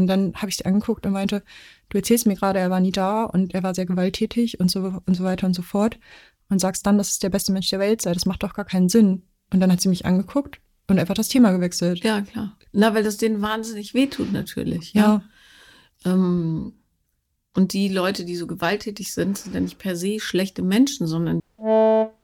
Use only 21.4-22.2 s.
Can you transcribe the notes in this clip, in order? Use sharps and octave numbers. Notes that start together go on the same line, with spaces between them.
A3